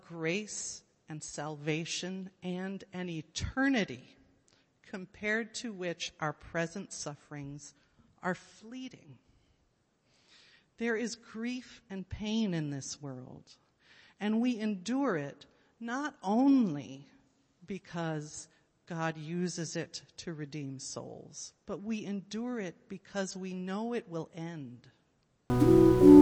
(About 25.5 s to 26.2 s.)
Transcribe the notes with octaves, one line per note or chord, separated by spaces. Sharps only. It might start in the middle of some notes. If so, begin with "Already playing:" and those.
Already playing: B2 B3
D4
F#3 E4
F#3 D4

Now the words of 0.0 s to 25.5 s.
grace and salvation and an eternity compared to which our present sufferings are fleeting. There is grief and pain in this world, and we endure it not only because God uses it to redeem souls, but we endure it because we know it will end.